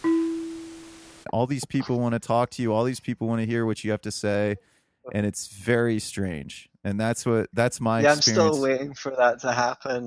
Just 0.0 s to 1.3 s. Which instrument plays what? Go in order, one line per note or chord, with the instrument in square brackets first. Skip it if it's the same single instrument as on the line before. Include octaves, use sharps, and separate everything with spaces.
[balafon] E4